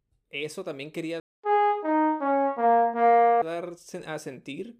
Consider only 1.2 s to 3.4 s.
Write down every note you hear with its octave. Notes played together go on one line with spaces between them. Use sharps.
G#4
D#4
C#4
A#3
A#3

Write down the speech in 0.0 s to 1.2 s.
eso también quería